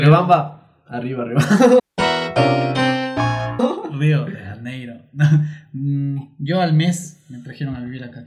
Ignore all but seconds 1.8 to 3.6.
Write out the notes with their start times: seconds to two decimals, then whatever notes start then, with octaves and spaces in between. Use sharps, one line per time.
1.98 E2 F#4 A#4 B4 E5 A#5
2.36 C3 C#4 D4 F4 A#4
2.75 C4 C5 A5
3.17 A#1 G#5 C#6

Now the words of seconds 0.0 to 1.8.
Rebamba. Arriba, arriba.